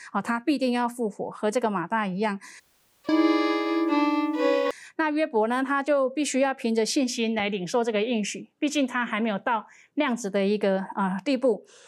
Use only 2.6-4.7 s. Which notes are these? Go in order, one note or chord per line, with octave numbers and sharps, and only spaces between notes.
D#4 E4 G#4 D5
D4
C#4 B4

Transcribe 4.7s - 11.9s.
那约伯呢，他就必须要凭着信心来领受这个应许，毕竟他还没有到那样子的一个啊地步。